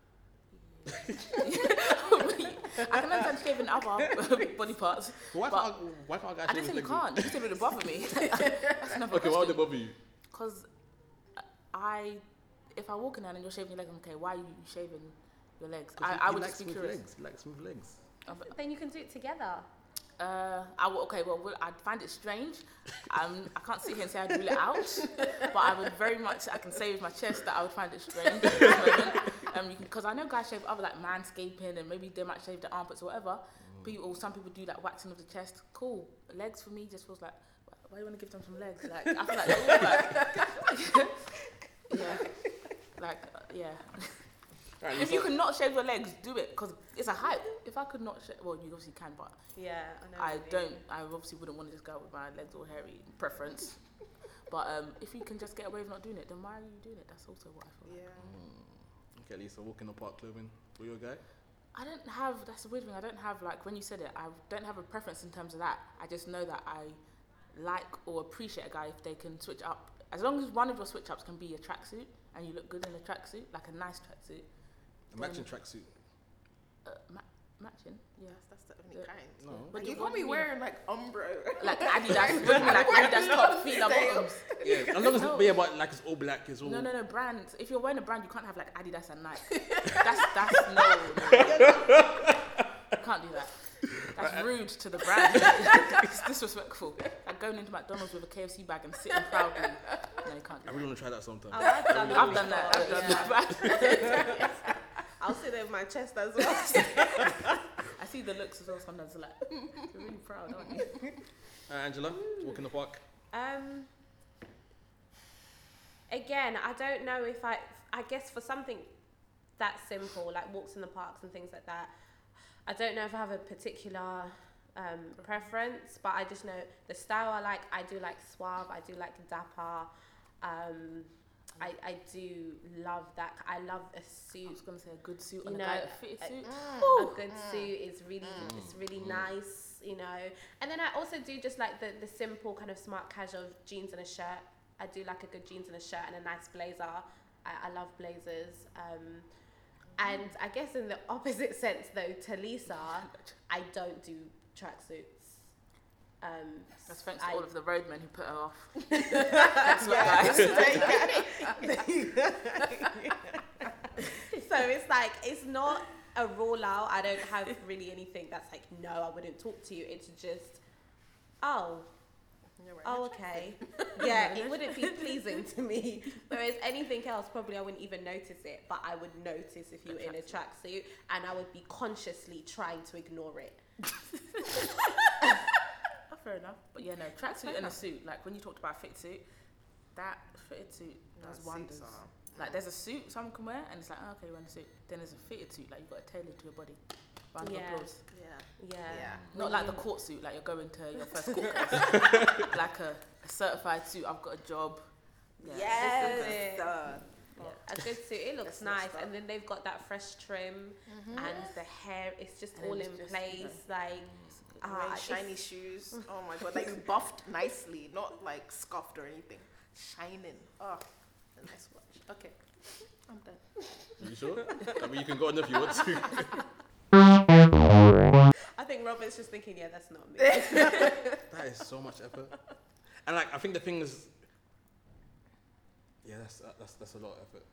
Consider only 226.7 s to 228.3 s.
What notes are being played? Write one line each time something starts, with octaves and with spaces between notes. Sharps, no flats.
G3
E3
D#2
G#2
G1
C#3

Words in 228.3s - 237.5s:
I think Robert's just thinking, yeah, that's not me. that is so much effort. And like, I think the thing is, yeah, that's uh, that's that's a lot of effort.